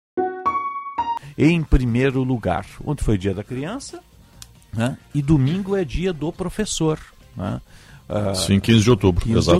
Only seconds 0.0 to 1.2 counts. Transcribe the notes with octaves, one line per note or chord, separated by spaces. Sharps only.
F#4
C#6
A#5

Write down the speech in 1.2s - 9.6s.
em primeiro lugar. Ontem foi dia da criança, né? E domingo é dia do professor. Né? Uh, Sim, 15 de outubro, 15 exatamente.